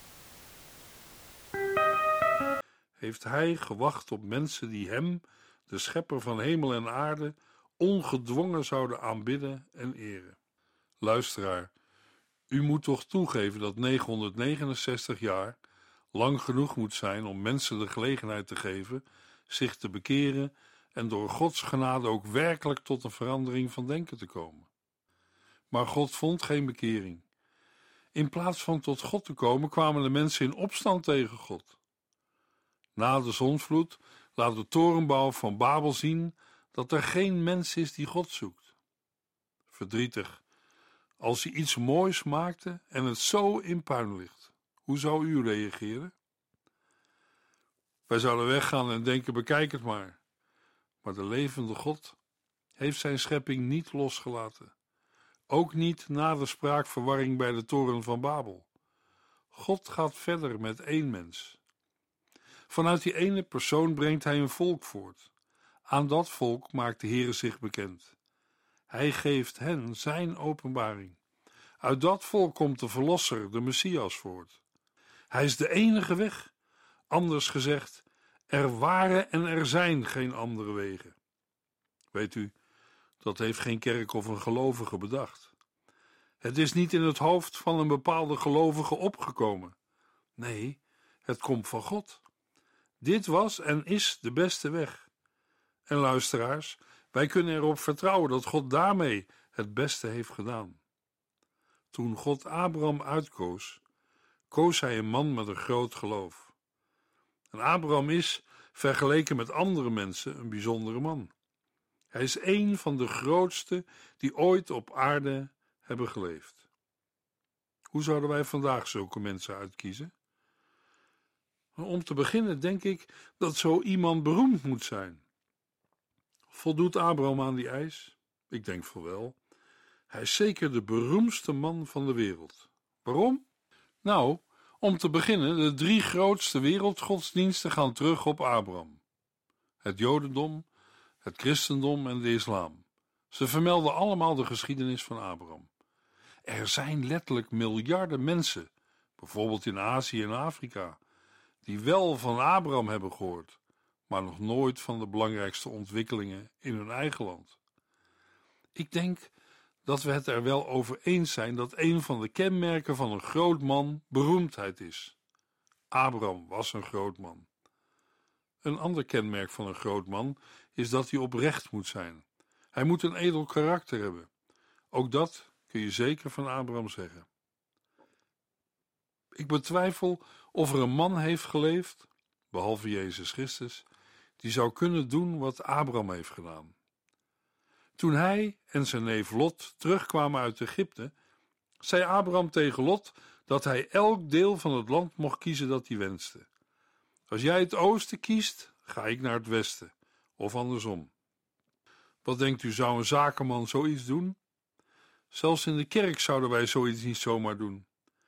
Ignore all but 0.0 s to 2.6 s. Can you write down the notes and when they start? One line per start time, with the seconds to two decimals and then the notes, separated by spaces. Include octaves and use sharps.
1.54 G4
1.77 D#5
1.93 D#5
2.22 E5
2.40 C#4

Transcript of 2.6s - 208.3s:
heeft hij gewacht op mensen die hem, de schepper van hemel en aarde, ongedwongen zouden aanbidden en eren. Luisteraar, u moet toch toegeven dat 969 jaar lang genoeg moet zijn om mensen de gelegenheid te geven zich te bekeren en door Gods genade ook werkelijk tot een verandering van denken te komen. Maar God vond geen bekering. In plaats van tot God te komen, kwamen de mensen in opstand tegen God. Na de zonsvloed laat de torenbouw van Babel zien dat er geen mens is die God zoekt. Verdrietig, als hij iets moois maakte en het zo in puin ligt. Hoe zou u reageren? Wij zouden weggaan en denken: bekijk het maar. Maar de levende God heeft zijn schepping niet losgelaten. Ook niet na de spraakverwarring bij de toren van Babel. God gaat verder met één mens. Vanuit die ene persoon brengt hij een volk voort. Aan dat volk maakt de Heere zich bekend. Hij geeft hen zijn openbaring. Uit dat volk komt de Verlosser, de Messias, voort. Hij is de enige weg. Anders gezegd, er waren en er zijn geen andere wegen. Weet u, dat heeft geen kerk of een gelovige bedacht. Het is niet in het hoofd van een bepaalde gelovige opgekomen. Nee, het komt van God. Dit was en is de beste weg. En luisteraars, wij kunnen erop vertrouwen dat God daarmee het beste heeft gedaan. Toen God Abraham uitkoos, koos hij een man met een groot geloof. En Abraham is, vergeleken met andere mensen, een bijzondere man. Hij is een van de grootste die ooit op aarde hebben geleefd. Hoe zouden wij vandaag zulke mensen uitkiezen? Om te beginnen denk ik dat zo iemand beroemd moet zijn. Voldoet Abraham aan die eis? Ik denk voor wel. Hij is zeker de beroemdste man van de wereld. Waarom? Nou, om te beginnen, de drie grootste wereldgodsdiensten gaan terug op Abraham: het Jodendom, het christendom en de islam. Ze vermelden allemaal de geschiedenis van Abraham. Er zijn letterlijk miljarden mensen, bijvoorbeeld in Azië en Afrika, die wel van Abraham hebben gehoord, maar nog nooit van de belangrijkste ontwikkelingen in hun eigen land. Ik denk dat we het er wel over eens zijn dat een van de kenmerken van een groot man beroemdheid is. Abraham was een groot man. Een ander kenmerk van een groot man is dat hij oprecht moet zijn. Hij moet een edel karakter hebben. Ook dat kun je zeker van Abraham zeggen. Ik betwijfel of er een man heeft geleefd, behalve Jezus Christus, die zou kunnen doen wat Abraham heeft gedaan. Toen hij en zijn neef Lot terugkwamen uit Egypte, zei Abraham tegen Lot dat hij elk deel van het land mocht kiezen dat hij wenste. Als jij het oosten kiest, ga ik naar het westen, of andersom. Wat denkt u, zou een zakenman zoiets doen? Zelfs in de kerk zouden wij zoiets niet zomaar doen.